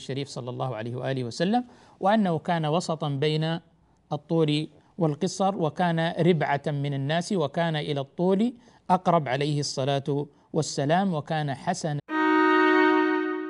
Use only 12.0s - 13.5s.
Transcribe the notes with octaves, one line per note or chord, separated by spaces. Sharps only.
D#4 F#4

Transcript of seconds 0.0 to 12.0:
الشريف صلى الله عليه وآله وسلم وأنه كان وسطا بين الطول والقصر وكان ربعة من الناس وكان إلى الطول أقرب عليه الصلاة والسلام وكان حسن